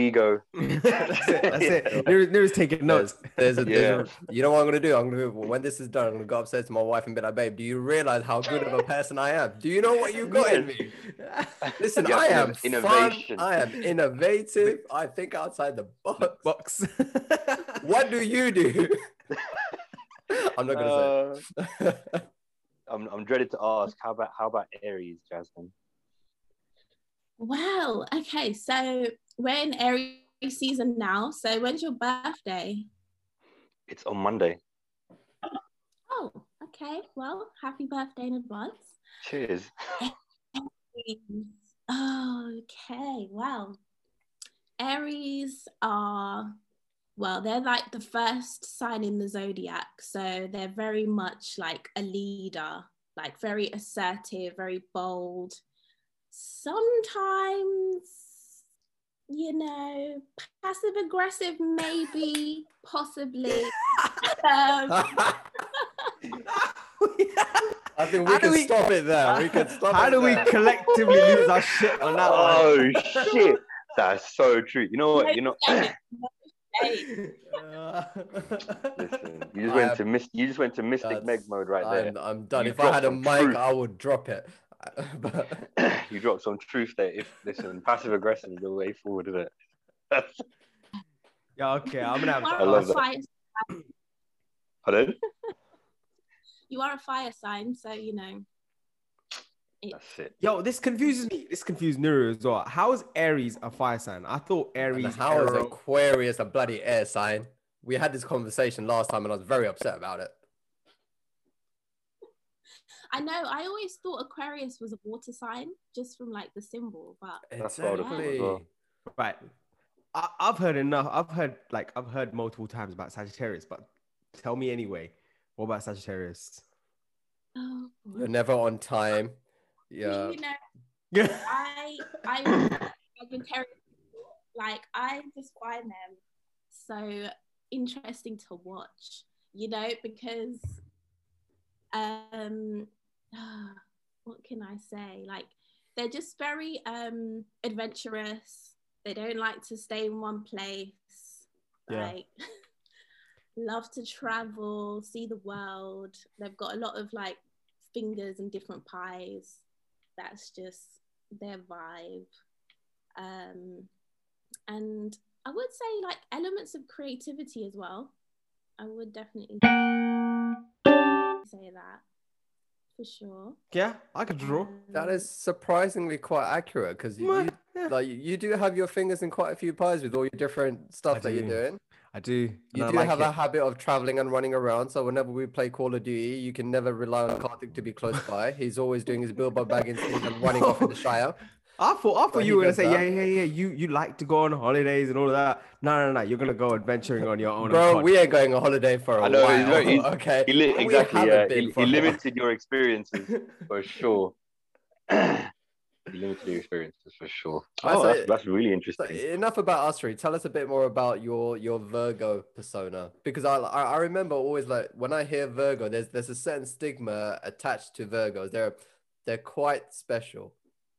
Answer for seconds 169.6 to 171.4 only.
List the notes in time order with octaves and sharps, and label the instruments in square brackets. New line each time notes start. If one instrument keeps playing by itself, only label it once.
[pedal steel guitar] A#3 F#5 G5
[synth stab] C#4 D4 [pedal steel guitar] G4 A5